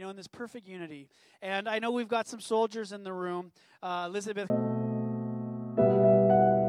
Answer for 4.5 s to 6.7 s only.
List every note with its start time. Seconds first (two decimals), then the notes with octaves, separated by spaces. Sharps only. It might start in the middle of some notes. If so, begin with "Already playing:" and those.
Already playing: B2 A3 C4 D#5
5.77 B2 G3 B3 E5
6.03 E5
6.30 F#5